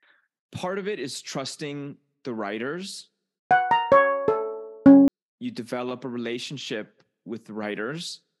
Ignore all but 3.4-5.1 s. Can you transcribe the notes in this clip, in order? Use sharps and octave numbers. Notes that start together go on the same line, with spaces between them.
F#5
A#5
C#5
A4
C#4